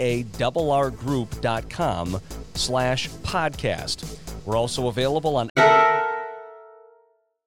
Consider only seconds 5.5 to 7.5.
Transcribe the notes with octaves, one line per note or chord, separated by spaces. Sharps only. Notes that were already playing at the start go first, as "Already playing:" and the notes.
A4 A#4 E5 F#5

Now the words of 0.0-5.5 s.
A R R group.com slash podcast. We're also available on